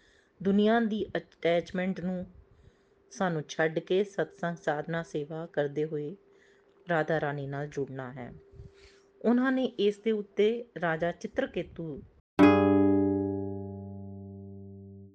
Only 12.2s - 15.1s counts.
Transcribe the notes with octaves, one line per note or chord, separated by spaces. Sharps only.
G2 G#4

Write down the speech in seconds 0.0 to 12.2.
ਦੁਨੀਆ ਦੀ ਅਟੈਚਮੈਂਟ ਨੂੰ ਸਾਨੂੰ ਛੱਡ ਕੇ ਸਤਸੰਗ ਸਾਧਨਾ ਸੇਵਾ ਕਰਦੇ ਹੋਏ ਰਾਧਾ ਰਾਣੀ ਨਾਲ ਜੁੜਨਾ ਹੈ। ਉਹਨਾਂ ਨੇ ਇਸ ਦੇ ਉੱਤੇ ਰਾਜਾ ਚਿੱਤਰਕੇਤੂ